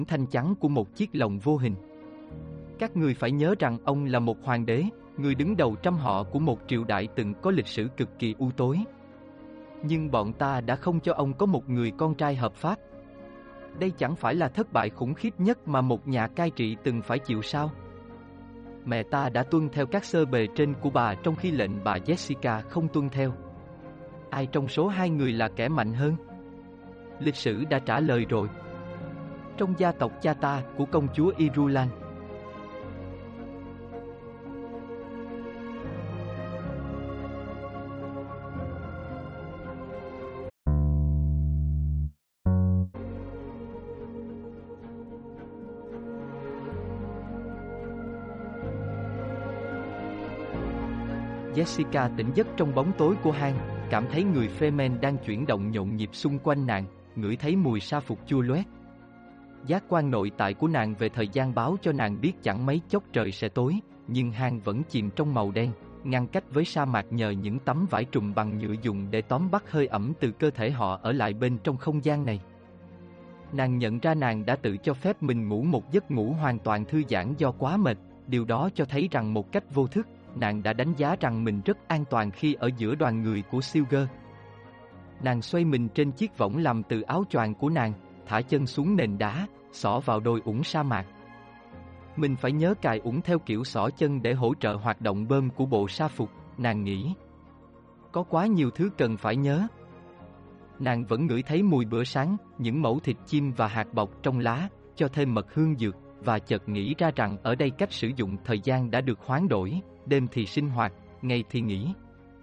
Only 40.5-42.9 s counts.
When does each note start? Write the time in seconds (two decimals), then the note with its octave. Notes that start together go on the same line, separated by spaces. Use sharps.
40.67 D2
42.46 F#2